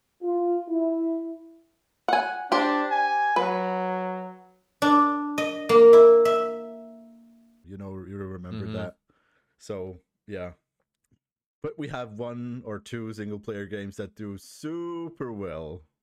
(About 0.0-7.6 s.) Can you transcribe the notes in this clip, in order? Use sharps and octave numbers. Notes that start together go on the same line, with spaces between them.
F4
E4
F#5 G#5
D4 G4 C5
G#5
F#3 B4
D4
D#5
A#3
E4
E5